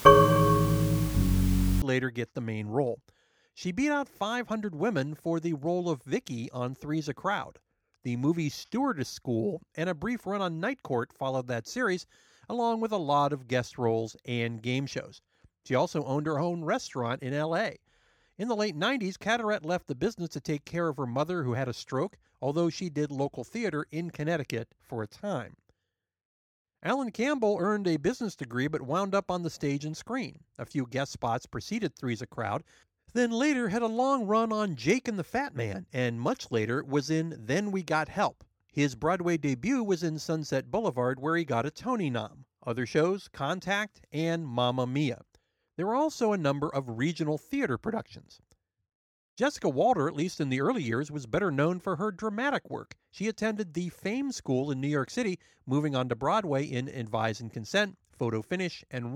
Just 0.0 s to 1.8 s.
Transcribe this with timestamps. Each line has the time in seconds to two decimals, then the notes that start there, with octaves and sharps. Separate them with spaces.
0.05 A1 D#3 G#4 C#5 C#6
1.14 F#1 F#2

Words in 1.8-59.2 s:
later get the main role. She beat out 500 women for the role of Vicky on Three's a Crowd. The movie Stewardess School and a brief run on Night Court followed that series, along with a lot of guest roles and game shows. She also owned her own restaurant in LA. In the late 90s, Cadorette left the business to take care of her mother who had a stroke, although she did local theater in Connecticut for a time. Alan Campbell earned a business degree but wound up on the stage and screen. A few guest spots preceded Three's a Crowd, then later had a long run on Jake and the Fat Man, and much later was in Then We Got Help. His Broadway debut was in Sunset Boulevard, where he got a Tony nom. Other shows, Contact and Mamma Mia. There were also a number of regional theater productions. Jessica Walter, at least in the early years, was better known for her dramatic work. She attended the Fame School in New York City, moving on to Broadway in Advise and Consent, Photo Finish, and